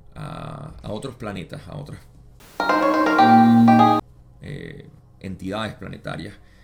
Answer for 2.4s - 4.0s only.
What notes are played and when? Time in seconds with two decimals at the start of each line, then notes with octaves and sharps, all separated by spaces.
2.60 A#4
2.69 D#4 C5
2.82 C#5
2.93 D#4 C5
3.06 A#4
3.18 A#2 G4
3.44 A#2
3.68 D#4 G4
3.79 G#4